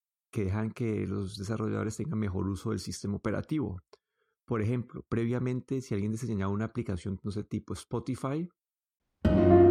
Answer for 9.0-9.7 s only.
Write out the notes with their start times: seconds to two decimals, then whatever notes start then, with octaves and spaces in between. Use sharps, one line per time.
9.25 F#2 D#4
9.37 F4
9.50 F4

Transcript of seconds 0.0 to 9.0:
que dejan que los desarrolladores tengan mejor uso del sistema operativo. Por ejemplo, previamente, si alguien diseñaba una aplicación, no tipo Spotify,